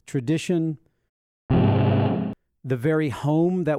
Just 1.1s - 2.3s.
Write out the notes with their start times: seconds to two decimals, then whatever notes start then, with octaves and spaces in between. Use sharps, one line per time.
1.50 C3
1.53 F3
1.56 G#2